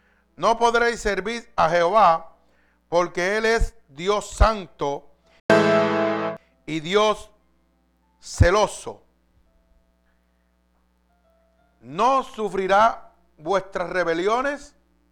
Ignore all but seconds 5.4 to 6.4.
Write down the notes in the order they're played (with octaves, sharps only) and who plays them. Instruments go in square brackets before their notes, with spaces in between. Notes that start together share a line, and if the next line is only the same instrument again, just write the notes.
[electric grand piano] A2 E3 G#3 A4 E5 G6